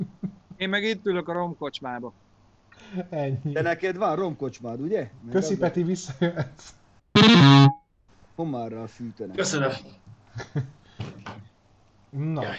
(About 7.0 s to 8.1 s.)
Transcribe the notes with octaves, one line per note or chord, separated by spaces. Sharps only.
G#3
A3
A#3
F3
C#3